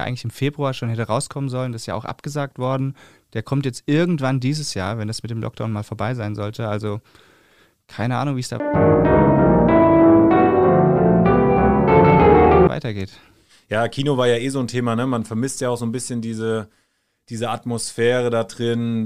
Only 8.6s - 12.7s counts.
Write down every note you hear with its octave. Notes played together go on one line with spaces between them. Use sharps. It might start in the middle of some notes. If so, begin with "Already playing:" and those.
Already playing: D4
G#1 F#2 D#3 F#3
C#2 C#3 E3 A3 D#4
A#1 A#2 G3
F#2 D3 F#3 E4
A2 E3 G#3 C#4
G2 E3 G3 B3 F#4
G2 D3 F3 A3 C4
A#1 G#2 F3 A3
C#2 B2 F#3 B3 G4
C#2 B2 F#3
G#1 F#2 D3 F3 A4
A4
D#2 D#3 G3 A#3 G#4
F#4
F3 G4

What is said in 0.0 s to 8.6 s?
eigentlich im Februar schon hätte rauskommen sollen. Das ist ja auch abgesagt worden. Der kommt jetzt irgendwann dieses Jahr, wenn das mit dem Lockdown mal vorbei sein sollte. Also keine Ahnung, wie es da